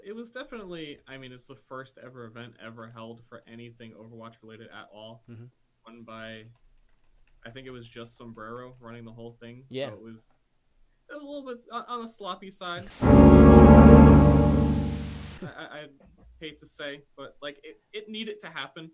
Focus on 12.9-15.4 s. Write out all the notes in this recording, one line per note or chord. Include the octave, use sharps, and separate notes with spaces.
G#1 D2 G2 D3 A#3 C#4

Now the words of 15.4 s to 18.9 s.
I, I, I hate to say, but like it, it needed to happen.